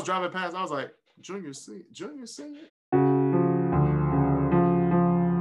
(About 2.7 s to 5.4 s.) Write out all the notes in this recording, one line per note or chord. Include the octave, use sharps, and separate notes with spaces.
C#3 F#4
F3
D2
C#3
F3
F3